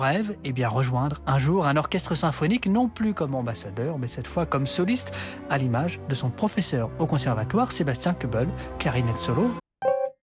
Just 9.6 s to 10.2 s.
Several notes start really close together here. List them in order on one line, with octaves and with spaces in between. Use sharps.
G5 C5 C#5